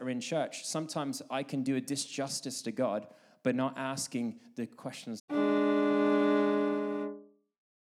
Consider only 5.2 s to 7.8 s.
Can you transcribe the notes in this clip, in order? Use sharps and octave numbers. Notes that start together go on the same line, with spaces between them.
G#3 D4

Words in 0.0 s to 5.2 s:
are in church, sometimes I can do a disjustice to God, but not asking the questions